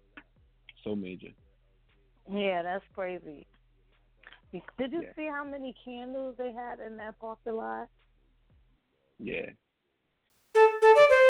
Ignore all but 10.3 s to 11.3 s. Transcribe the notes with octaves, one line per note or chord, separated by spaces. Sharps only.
A4
A4
D5
C5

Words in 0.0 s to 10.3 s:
So major. Yeah, that's crazy. Did you Yeah. see how many candles they had in that parking lot? Yeah.